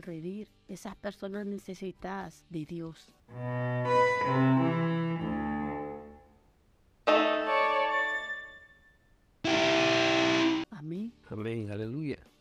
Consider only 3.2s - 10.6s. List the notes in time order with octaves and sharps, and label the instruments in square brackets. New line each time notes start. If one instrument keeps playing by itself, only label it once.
[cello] B2
B4
C3
E3
D2
[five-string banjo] A3 D#4 A4
[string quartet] C#5 D5 A5
A6
[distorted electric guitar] E4 G4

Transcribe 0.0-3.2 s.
redil esas personas necesitadas de Dios.